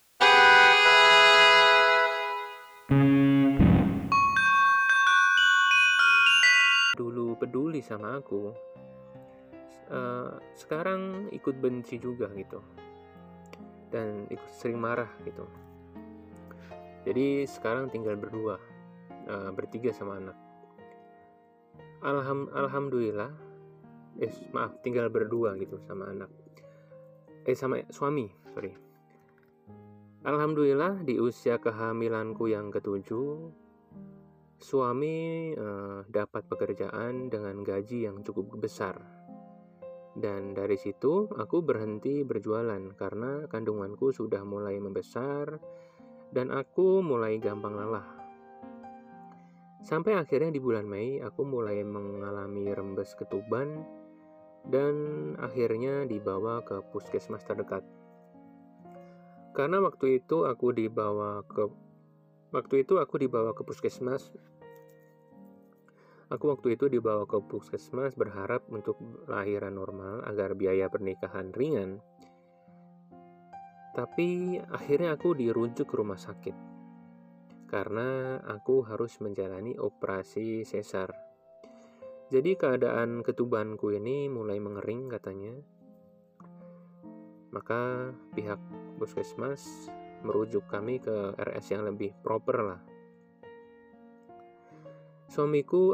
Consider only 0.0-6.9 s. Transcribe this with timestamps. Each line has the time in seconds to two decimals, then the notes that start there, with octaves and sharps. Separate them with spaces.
0.21 G4 G#4 B4 F#5
0.85 B4 E5
2.91 C#3
3.59 C2 F2 G#2
4.12 C#6
4.36 G6
4.89 G6
5.07 F#6
5.37 F#7
5.71 D#7
5.99 F6
6.26 F7
6.43 B6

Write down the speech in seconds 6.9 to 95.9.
dulu peduli sama aku, uh, sekarang ikut benci juga gitu. Dan ikut sering marah gitu. Jadi sekarang tinggal berdua, uh, bertiga sama anak. Alham, alhamdulillah eh maaf tinggal berdua gitu sama anak eh sama suami sorry. Alhamdulillah di usia kehamilanku yang ketujuh suami eh, dapat pekerjaan dengan gaji yang cukup besar. Dan dari situ aku berhenti berjualan karena kandunganku sudah mulai membesar dan aku mulai gampang lelah. Sampai akhirnya di bulan Mei aku mulai mengalami rembes ketuban dan akhirnya dibawa ke puskesmas terdekat. Karena waktu itu aku dibawa ke waktu itu aku dibawa ke puskesmas Aku waktu itu dibawa ke puskesmas berharap untuk lahiran normal agar biaya pernikahan ringan. Tapi akhirnya aku dirujuk ke rumah sakit karena aku harus menjalani operasi sesar. Jadi keadaan ketubanku ini mulai mengering katanya. Maka pihak puskesmas merujuk kami ke RS yang lebih proper lah. Suamiku